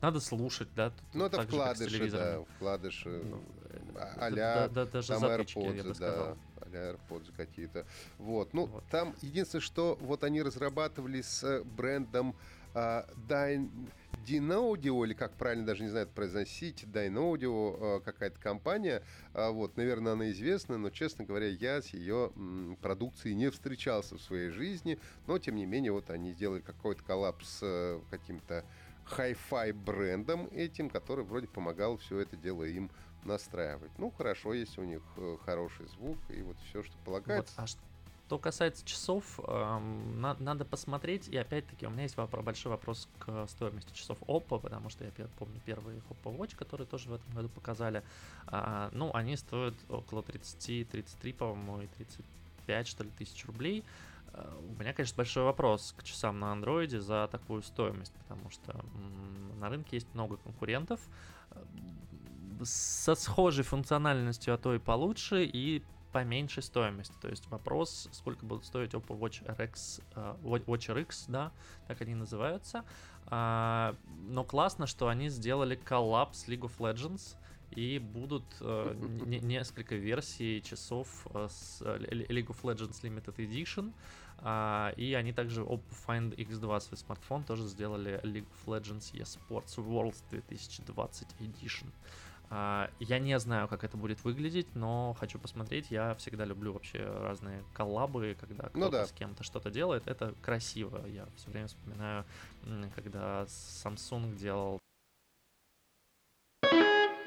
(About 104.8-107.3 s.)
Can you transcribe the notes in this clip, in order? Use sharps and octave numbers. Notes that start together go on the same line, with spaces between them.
C#5
E4
G#4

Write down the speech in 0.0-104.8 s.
надо слушать, да. Ну, это вкладыши, да, вкладыши. Ну, а-ля да, да, даже там AirPods, да а AirPods какие-то. Вот. Ну, вот. там единственное, что вот они разрабатывали с брендом uh, Dyn Dynaudio, или как правильно даже не знаю это произносить, Dynaudio, какая-то компания. Вот, наверное, она известна, но, честно говоря, я с ее продукцией не встречался в своей жизни. Но, тем не менее, вот они сделали какой-то коллапс с каким-то хай-фай брендом этим, который вроде помогал все это дело им настраивать. Ну, хорошо, если у них э, хороший звук и вот все, что полагается. Вот, а что касается часов, эм, на, надо посмотреть. И опять-таки у меня есть вопрос, большой вопрос к стоимости часов Oppo, потому что я помню первый Oppo Watch, который тоже в этом году показали. А, ну, они стоят около 30, 33, по-моему, и 35, что ли, тысяч рублей. Э, у меня, конечно, большой вопрос к часам на андроиде за такую стоимость, потому что на рынке есть много конкурентов э, со схожей функциональностью, а то и получше, и по меньшей стоимости. То есть вопрос, сколько будут стоить Oppo Watch RX, uh, Watch RX, да, так они называются. Uh, но классно, что они сделали коллаб с League of Legends, и будут э, несколько версий часов э, с э, League of Legends Limited Edition. Э, и они также Oppo Find X2 свой смартфон тоже сделали League of Legends eSports Worlds 2020 Edition. А, я не знаю, как это будет выглядеть, но хочу посмотреть. Я всегда люблю вообще разные коллабы, когда ну кто-то ну, да. с кем-то что-то делает. Это красиво. Я все время вспоминаю, когда Samsung делал